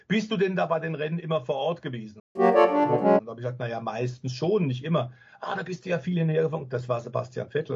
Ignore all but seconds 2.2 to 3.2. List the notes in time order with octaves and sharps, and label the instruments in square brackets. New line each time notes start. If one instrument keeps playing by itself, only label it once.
[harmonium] F#3 A#3 F#4 G4
F4 A4 C#5 D5
D4
B2 D3
F#3 G#3 C#4